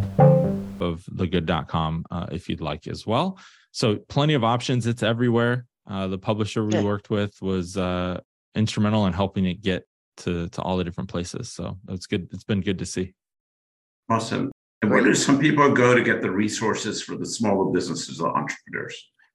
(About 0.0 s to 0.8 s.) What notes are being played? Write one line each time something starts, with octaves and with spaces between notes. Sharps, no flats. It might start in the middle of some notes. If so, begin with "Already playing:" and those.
Already playing: G2
D3 F3 C4
G2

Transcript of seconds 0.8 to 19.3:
of thegood.com uh, if you'd like as well. So plenty of options. It's everywhere. Uh, the publisher we worked with was uh, instrumental in helping it get to to all the different places. So it's good. It's been good to see. Awesome and where do some people go to get the resources for the smaller businesses the entrepreneurs